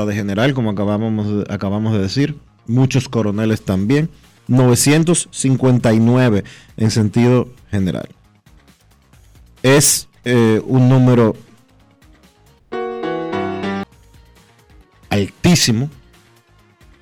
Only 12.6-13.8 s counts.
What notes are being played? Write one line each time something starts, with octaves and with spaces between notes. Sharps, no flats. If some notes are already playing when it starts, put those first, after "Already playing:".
A#3 F#4
E3 F#4
G2 F#4
G3 G4